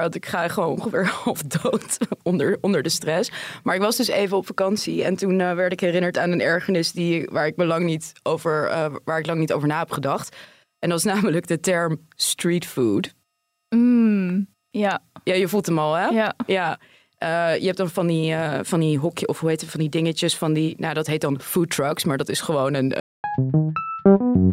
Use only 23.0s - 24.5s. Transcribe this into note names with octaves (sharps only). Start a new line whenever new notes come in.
G#5
C3
D#3
E6
G3
B3
F#2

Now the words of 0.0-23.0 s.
Want ik ga gewoon ongeveer half dood onder, onder de stress. Maar ik was dus even op vakantie. En toen werd ik herinnerd aan een ergernis die, waar, ik me lang niet over, waar ik lang niet over na heb gedacht. En dat is namelijk de term street food. Mm, ja, Ja, je voelt hem al, hè? ja. Ja. Eh, je hebt dan van die, eh, van die hokje, of hoe heet het, van die dingetjes, van die, nou dat heet dan food trucks, maar dat is gewoon een,